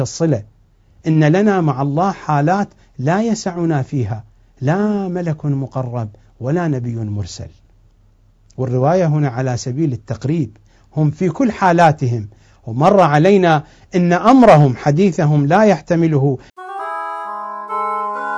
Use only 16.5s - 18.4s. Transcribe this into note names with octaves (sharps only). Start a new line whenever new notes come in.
F#4
G4
E4 G#4
G#3
G#3 A4
C#4 B4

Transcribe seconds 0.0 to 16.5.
الصلة. إن لنا مع الله حالات لا يسعنا فيها. لا ملك مقرب ولا نبي مرسل. والرواية هنا على سبيل التقريب. هم في كل حالاتهم. ومر علينا إن أمرهم حديثهم لا يحتمله